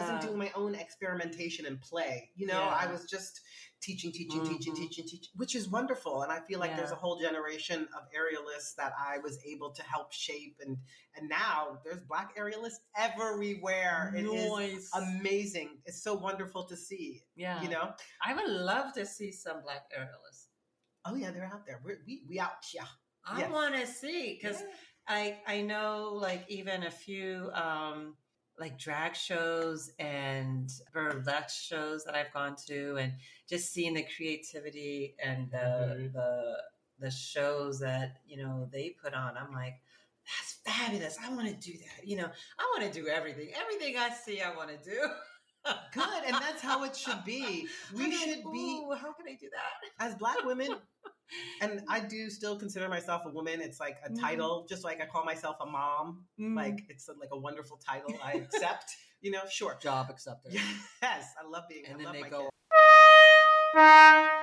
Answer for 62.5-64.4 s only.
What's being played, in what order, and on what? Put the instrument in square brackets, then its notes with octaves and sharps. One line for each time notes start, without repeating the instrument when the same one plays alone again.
[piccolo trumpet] D#5
D#4